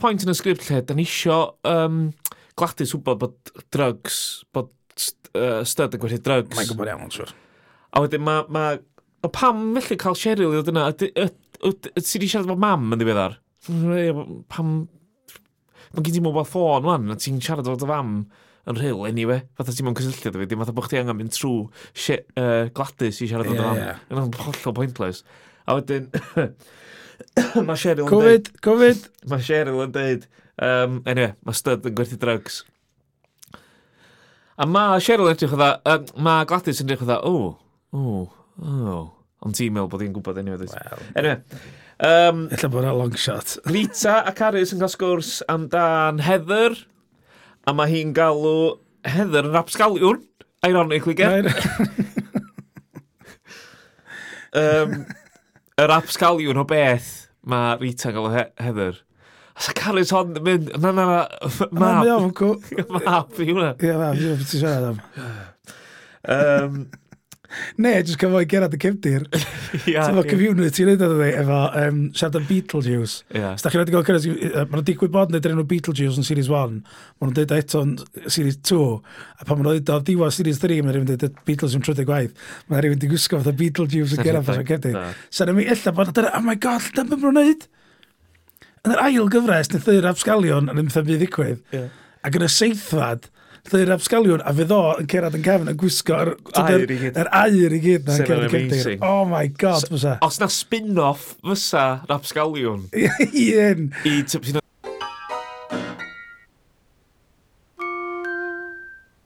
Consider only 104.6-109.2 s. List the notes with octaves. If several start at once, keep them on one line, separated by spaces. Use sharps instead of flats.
G4 A4 C5
G#5 A#5 D6 E6 G6 F#7
B4 D#5 F#5 A#5 B5 D#6
F1 A#2 F#3 B3 D4 D#5
F6 A#6 B6 C#7
F4 D6 C#7
G6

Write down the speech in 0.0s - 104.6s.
pwynt yn y sgript lle, da ni isio um, Gladys wybod bod drugs, bod uh, stud yn gwerthu drugs. Mae'n gwybod iawn, siwr. A wedyn mae... Ma, o pam felly cael Cheryl i ddod yna? Ydy Ti di siarad efo mam yn ddiweddar? Pam... Mae gen ti mobile ffôn, wan, a ti'n siarad efo dy fam yn rhyl, anyway. Fatha ti'n mewn cysylltiad efo fi, fatha bod chdi angen mynd trwy uh, gladys i siarad efo dy fam. Yn hollol pointless. A wedyn... mae Cheryl yn dweud... Covid, Covid! Mae Cheryl yn dweud... Um, anyway, mae Stud yn gwerthu drugs. A mae Cheryl yn edrych o dda, um, mae Gladys yn edrych o dda, o, o, o. Ond ti'n meddwl bod hi'n gwybod enw edrych. Well, anyway. Um, Ella bod yna long shot. Rita a Carys yn cael sgwrs amdan Heather, a mae hi'n galw Heather yn rapsgaliwn, ironically gen. um, y rapsgaliwn o beth mae Rita yn galw he Heather Os y carys hon yn mynd, na na na, mab. Na, mab, cw. Map i hwnna. Ie, mab, yw, ti siarad am. Um, ne, jyst cyfo i gerad y Cymdir. Ia. Efo community yn edrych ydy, efo um, siarad am Beetlejuice. Ia. Os da chi'n rhaid gael cyrraedd, mae nhw'n digwydd bod yn edrych enw Beetlejuice yn Series 1, Mae'n nhw'n dweud eto yn Series 2, a pan maen nhw'n dweud o diwa Series 3, mae'n rhywun dweud Beetlejuice yn trydydd gwaith. Mae'n rhywun wedi gwisgo fatha Beetlejuice yn gerad Gerard y Cymdir. Sa'n ymwneud, illa bod, oh my god, dyma maen nhw'n Yn yr ail gyfres, nath yr absgalion yn ymthyn byd ddigwydd. Yeah. Ac yn y seithfad, Lly'r absgalion, a fydd o yn cerad yn cefn yn gwisgo yr air i gyd. Yr air i gyd. Yn oh my god, so, fysa. Os na spin-off fysa yr absgaliwn. I Tipsyn